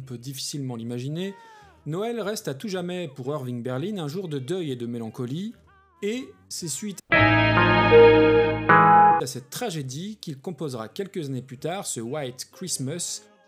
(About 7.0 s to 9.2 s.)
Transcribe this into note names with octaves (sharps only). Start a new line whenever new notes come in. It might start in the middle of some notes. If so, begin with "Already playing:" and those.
A1 D#4 E4 D#5 G#5
F3
A#4
E3 G#3 G#5